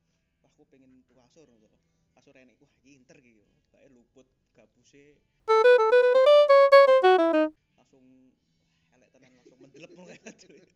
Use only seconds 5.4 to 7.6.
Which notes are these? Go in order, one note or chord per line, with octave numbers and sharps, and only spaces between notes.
A4
B4
A4
B4
B4
C5
D5
C#5
C#5
C5
F#4
E4
D#4